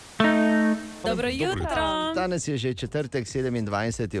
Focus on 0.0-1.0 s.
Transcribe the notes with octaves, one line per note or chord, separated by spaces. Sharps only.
A3 D#4